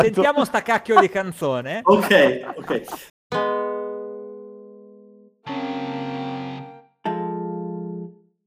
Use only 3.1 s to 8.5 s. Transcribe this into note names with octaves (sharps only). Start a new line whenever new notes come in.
G#3 B3
C#3 F#3 A#3 C4 C#4 G5 A5
F3 G#3 A4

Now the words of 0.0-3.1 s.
sentiamo sta cacchio di canzone. Ok, ok. E